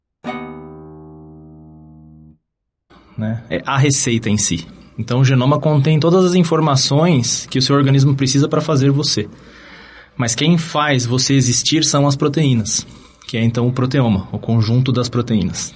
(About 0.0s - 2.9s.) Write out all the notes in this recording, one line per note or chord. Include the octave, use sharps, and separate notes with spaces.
D#2 B3 D#5 F#5